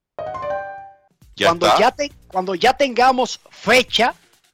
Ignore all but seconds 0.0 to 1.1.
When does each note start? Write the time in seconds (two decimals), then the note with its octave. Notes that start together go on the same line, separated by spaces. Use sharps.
0.19 D#5
0.26 F#5
0.34 C6
0.42 D5
0.50 G5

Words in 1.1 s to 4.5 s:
Ya cuando, está. ya te- cuando ya tengamos fecha,